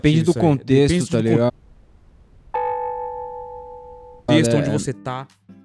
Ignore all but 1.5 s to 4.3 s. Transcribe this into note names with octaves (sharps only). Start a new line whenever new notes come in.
B4 G#5 A5